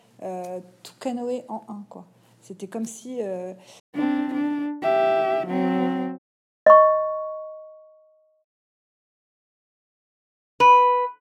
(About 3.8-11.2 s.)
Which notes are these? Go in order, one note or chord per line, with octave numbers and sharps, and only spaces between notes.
C4 D4
D4
G4 E5
F#3 C4
D#5 C#6
B4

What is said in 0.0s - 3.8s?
tout canoë en un. quoi. C'était comme si euh,